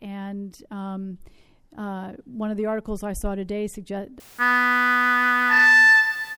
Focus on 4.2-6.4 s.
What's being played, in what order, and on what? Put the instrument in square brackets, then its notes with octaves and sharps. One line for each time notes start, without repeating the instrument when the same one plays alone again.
[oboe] B3
[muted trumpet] A5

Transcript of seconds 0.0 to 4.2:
and um, uh, one of the articles I saw today suggest